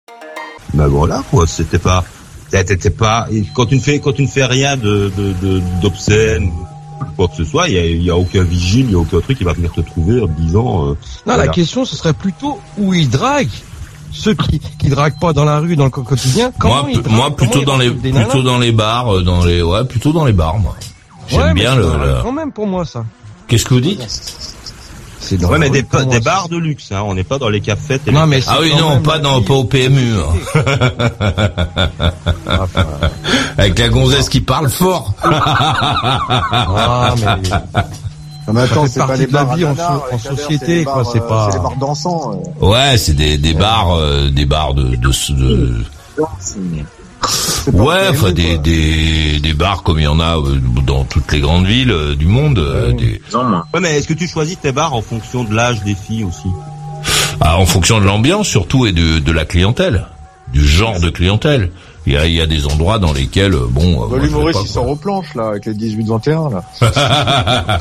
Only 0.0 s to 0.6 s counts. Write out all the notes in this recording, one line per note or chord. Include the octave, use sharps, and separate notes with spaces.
A#3
D#3
G3 A#5 C6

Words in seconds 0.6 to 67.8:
Mais voilà, quoi, c'était pas... T'étais pas... Quand tu ne fais, quand tu ne fais rien de, de, de- d'obscène, ou quoi que ce soit, il y a, il y a aucun vigile, il y a aucun truc qui va venir te trouver en te disant... euh, Non, voilà. la question, ce serait plutôt où ils draguent. Ceux qui, qui draguent pas dans la rue, dans le quotidien, comment Moi, ils draguent moi, plutôt dans les, plutôt dans les bars, euh, dans les, ouais, plutôt dans les bars, moi. J'aime Ouais, bien le. le- Quand même pour moi, ça. Qu'est-ce que vous dites C'est dans Ouais, mais des, moi, des bars de luxe, hein, on n'est pas dans les cafés. Non, mais Ah oui, non, pas dans, pas au PMU. hein. Ah, Avec la gonzesse qui parle fort. ah, mais Non, mais attends, c'est pas les de la bars vie en nanar, en société, les quoi, bars, c'est euh, pas- C'est les bars dansants. euh. Ouais, c'est des, des bars, euh, des bars de, de, de- ouais, enfin des, des, des bars comme il y en a euh, dans toutes les grandes villes euh, du monde. euh, des- Non, moi. Ouais, mais est-ce que tu choisis tes bars en fonction de l'âge des filles aussi Ah, en fonction de l'ambiance surtout et de, de la clientèle, du genre de clientèle. Il y a, il y a des endroits dans lesquels, euh, bon, euh, Bah, L'humoriste, il sort aux planches, là, avec les 18-21, là.